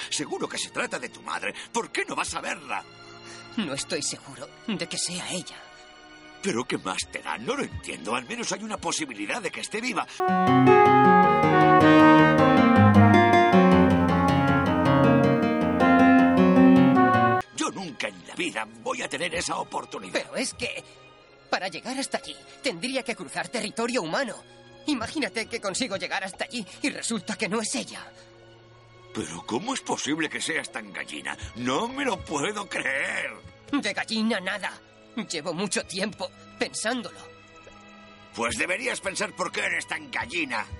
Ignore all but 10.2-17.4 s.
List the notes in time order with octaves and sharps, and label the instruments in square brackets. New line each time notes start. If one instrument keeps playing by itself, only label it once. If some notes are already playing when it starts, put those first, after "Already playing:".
Already playing: [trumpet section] F#4
[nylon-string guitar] F#3
C3
[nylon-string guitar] F#4 [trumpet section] G#4
[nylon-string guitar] C3
F#3
[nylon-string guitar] D#2 [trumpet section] G#4
[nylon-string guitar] D#3
[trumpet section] F#4
[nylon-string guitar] D#2
[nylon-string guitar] D#3 [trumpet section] D#4
[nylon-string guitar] D#2
D#2
[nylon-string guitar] D#3 [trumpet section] C4
[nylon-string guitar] A#3
G#2
[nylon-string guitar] G#2 [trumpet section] A#3
[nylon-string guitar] F4
F4
[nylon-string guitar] F#3 [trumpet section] C4
[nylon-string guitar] F2
F2
[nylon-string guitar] F2 [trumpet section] C#4
[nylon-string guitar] C#3
F2
[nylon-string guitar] F2 [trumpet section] D#4
[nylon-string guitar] C#3
A#3
[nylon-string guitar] A#3 [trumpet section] D#4
[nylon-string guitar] A#3
F2
[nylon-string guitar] C4 [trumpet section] F4
[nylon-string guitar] C4
F2
F#3
C4
C#3
[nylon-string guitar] A#2 [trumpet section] F#4
[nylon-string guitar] A#2